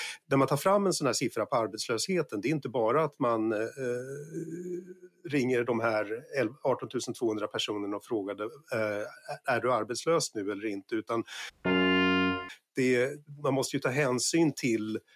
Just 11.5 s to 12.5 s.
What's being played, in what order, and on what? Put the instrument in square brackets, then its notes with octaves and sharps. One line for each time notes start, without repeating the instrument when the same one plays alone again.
[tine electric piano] F#2 [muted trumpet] F4